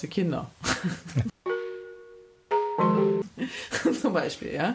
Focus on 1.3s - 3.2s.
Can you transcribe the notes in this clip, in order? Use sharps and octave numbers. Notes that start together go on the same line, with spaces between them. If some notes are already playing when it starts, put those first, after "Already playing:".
F#4 A#4
G#4 B4 A#5
D#3 F3 G#3 F#4 C6
G4 A4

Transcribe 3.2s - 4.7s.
Zum Beispiel, ja.